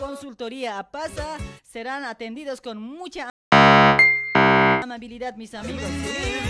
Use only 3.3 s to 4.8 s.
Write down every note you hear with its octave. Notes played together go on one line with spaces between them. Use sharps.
C#2
C7
C2